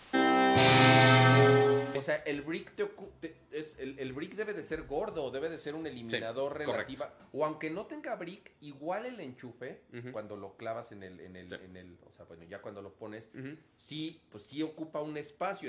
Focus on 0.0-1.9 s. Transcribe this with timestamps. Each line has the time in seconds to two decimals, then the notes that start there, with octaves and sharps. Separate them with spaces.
0.14 C2 C4
0.56 B2 E5 A#5
1.32 C#3